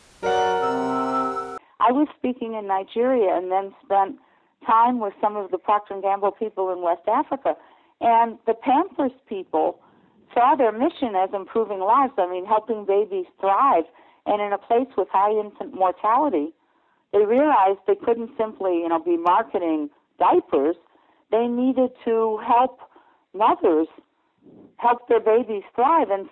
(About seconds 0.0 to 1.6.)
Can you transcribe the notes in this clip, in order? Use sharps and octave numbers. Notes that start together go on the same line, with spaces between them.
F#3 A#4 D5 F#5
C3 E6